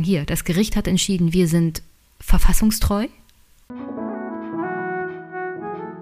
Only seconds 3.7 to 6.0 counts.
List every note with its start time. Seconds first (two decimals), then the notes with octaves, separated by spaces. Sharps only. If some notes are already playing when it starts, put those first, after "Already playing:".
Already playing: B3
3.79 C#4
3.88 B3
3.97 A3 E4
4.09 G#4
4.14 F#4
4.30 E4
4.52 E3 E4
4.63 F#3 F#4
4.79 E3
5.29 F#4
5.56 E3
5.62 F#3 G#4
5.73 E3
5.79 A4
5.85 F#3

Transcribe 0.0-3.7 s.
hier, das Gericht hat entschieden, wir sind verfassungstreu.